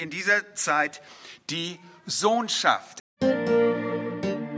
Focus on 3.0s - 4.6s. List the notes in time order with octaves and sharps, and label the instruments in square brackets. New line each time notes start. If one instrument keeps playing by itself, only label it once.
[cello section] A#2 F3 D4 A#4 D5 [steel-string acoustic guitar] C4
[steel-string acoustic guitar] A#3
[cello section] D3 A#3 D4 [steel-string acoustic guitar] G3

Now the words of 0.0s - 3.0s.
in dieser Zeit die Sohnschaft,